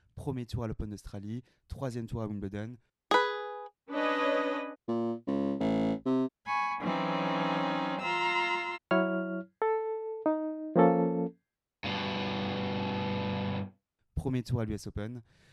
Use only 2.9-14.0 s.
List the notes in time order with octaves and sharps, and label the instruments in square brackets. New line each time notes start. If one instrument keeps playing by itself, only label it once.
[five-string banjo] G#4 B4
[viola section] C#4 D4 B4 C#5 D#5
[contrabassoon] A#2
C#2
A1
C3
[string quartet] G#5 B5 C#6
E3 F#3 C4 C#4 D#4
F4 A#5 C6 E6
[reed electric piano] F#3 E4 C#5 F6
A4
D#4
F3 A#3 C#4 A4
[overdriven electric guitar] G2 B2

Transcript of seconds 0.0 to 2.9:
Premier tour à l'Open d'Australie, troisième tour à Wimbledon,